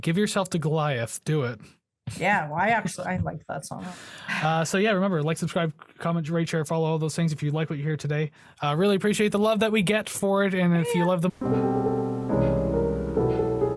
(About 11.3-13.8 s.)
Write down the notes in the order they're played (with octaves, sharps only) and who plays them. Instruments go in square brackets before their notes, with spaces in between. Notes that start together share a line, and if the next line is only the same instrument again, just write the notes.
[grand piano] B2 G3 C4
[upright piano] A4
G4
G#4
A4
[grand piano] C2 C3 E3 G#3 C#4
[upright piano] A#4
[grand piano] B2 F#3 B3 E4 G4 [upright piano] A4
[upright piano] A4
G#4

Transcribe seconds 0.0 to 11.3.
Give yourself to Goliath. Do it. Yeah, well, I actually I like that song. Uh, so yeah, remember like, subscribe, comment, rate, share, follow all those things if you like what you hear today. Uh, really appreciate the love that we get for it, and if you love the